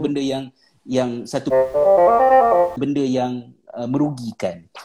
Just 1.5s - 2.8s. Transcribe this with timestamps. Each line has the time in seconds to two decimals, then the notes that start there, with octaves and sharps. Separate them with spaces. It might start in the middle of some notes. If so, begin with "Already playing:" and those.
1.51 C3
1.74 D3
1.85 G3
1.97 F3
2.08 A#3
2.19 C4
2.30 C4
2.41 A#3
2.53 F3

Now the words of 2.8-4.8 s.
benda yang uh, merugikan.